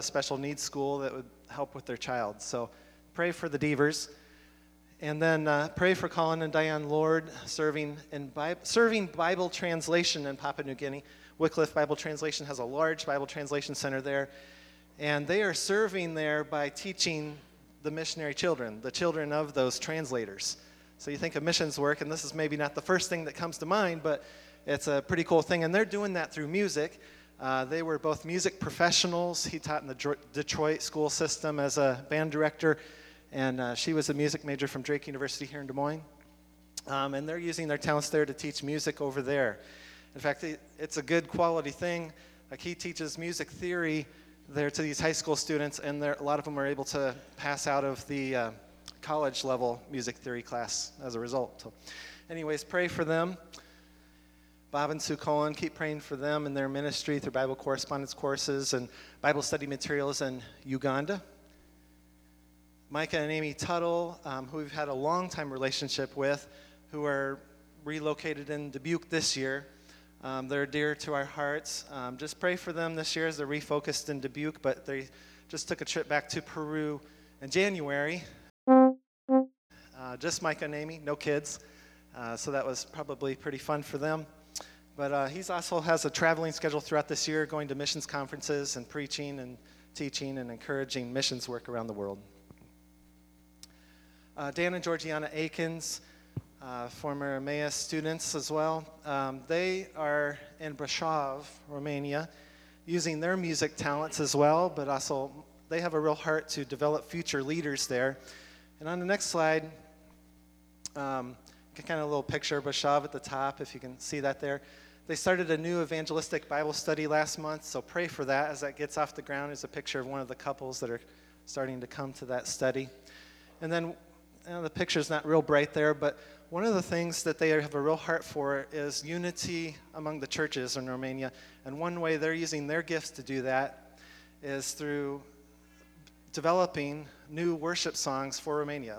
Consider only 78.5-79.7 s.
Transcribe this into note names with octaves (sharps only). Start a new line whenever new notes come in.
C4
C4